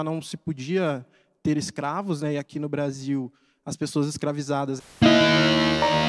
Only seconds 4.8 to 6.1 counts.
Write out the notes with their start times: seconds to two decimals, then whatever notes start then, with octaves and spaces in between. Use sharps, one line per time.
5.02 A#3 D#4 E4 D#5
5.82 D5 A#5